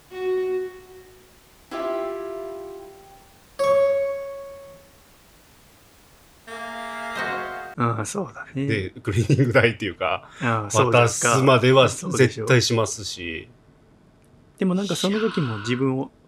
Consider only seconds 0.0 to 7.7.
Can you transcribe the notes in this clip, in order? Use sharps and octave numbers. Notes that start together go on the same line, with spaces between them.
F#4
E4 F4 G4 E5
C#5 C#6
A#3 G#4 E5 F5
F#4 C5 D#5